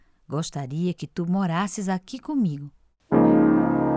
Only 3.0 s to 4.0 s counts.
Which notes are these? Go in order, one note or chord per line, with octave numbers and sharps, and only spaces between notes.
C#2 C#3 F3 A#3 D#4
D#4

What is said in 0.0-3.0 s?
Gostaria que tu morasses aqui comigo.